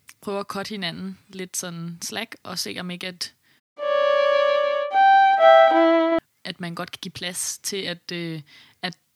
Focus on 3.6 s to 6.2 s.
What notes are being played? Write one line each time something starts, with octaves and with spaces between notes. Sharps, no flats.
C#5 D5
G5
E5 G5
E4